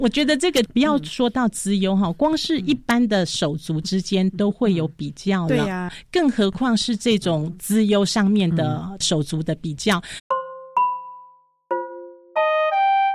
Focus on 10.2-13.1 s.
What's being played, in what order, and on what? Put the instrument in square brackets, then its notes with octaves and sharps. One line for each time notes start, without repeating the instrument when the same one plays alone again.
[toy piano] C5 C6
B5
F4 C5
[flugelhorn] D#5 [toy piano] A5
[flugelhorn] G5